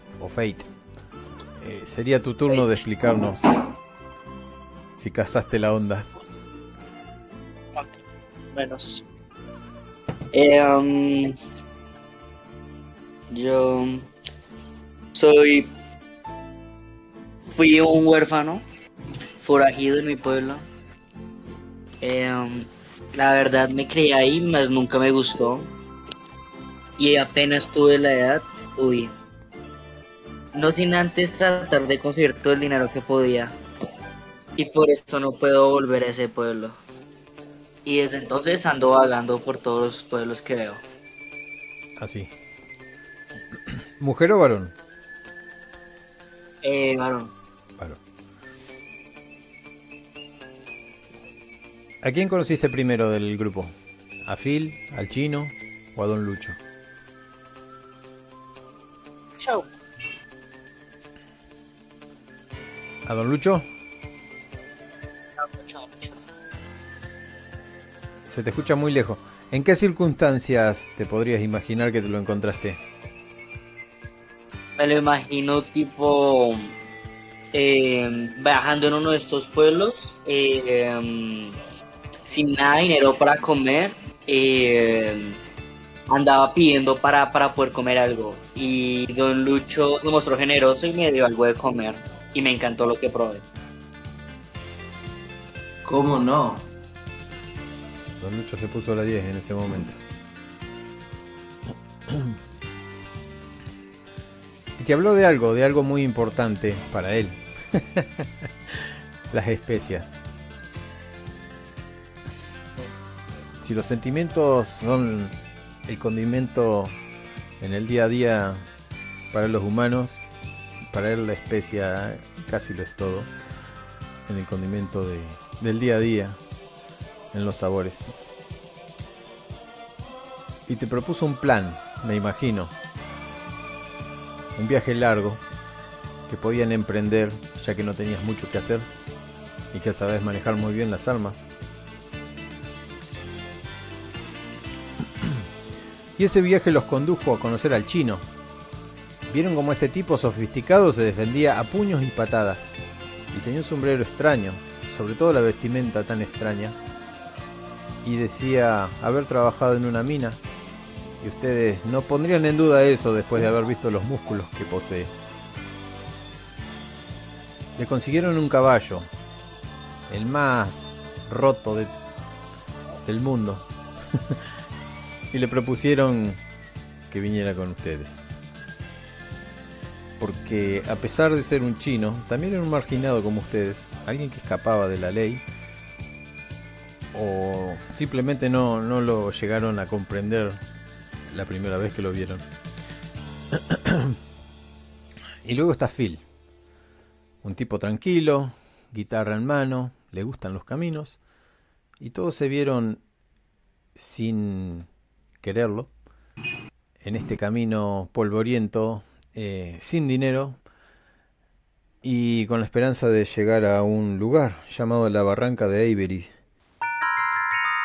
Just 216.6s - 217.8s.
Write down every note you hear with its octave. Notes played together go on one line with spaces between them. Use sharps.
A#5 F#6 A6 D7
B5 C6 E6 F6 G#6 A#6
A#5 C6 E6 F6 C7
F6 G#6 A6
A#6 C#7 D#7 F7
D#6